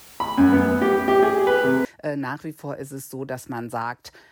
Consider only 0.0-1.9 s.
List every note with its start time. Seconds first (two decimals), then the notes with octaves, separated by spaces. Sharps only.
0.20 B5
0.38 F#2
0.53 B3
0.82 G4
1.08 G4
1.23 G#4
1.47 B4
1.64 C3